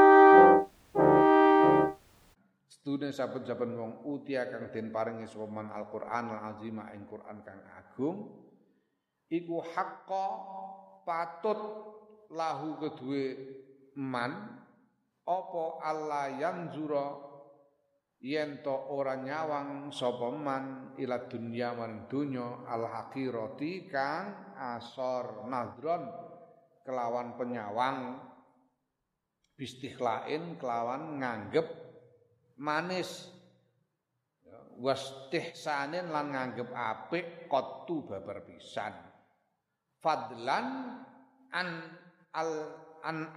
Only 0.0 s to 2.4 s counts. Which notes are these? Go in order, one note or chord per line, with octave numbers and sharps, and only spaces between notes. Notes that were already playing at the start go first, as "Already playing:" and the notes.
Already playing: D#4 G4
G2 F3
D2 D3 F3 D#4 G4
D2 D3 F3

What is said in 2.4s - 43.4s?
Sedune saben-saben wong utia kang den paringi sapa Al-Qur'an al-azim ing Qur'an kang agung iku hakka patut lahu kedue man apa Allah yanzura yen to ora nyawang sapa man ila dunya man dunya al akhirati kang asor nadron kelawan penyawang bistikhlain kelawan nganggep manis. Ya, wastihsanin lan nganggep apik qattu babar pisan. Fadlan an al an